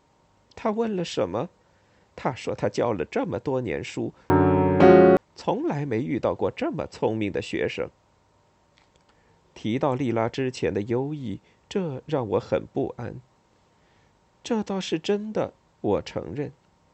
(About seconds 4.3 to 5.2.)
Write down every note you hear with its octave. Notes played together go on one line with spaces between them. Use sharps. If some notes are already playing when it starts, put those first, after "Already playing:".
Already playing: F#2 D3 F#3
F3 G#3 C#4 F#4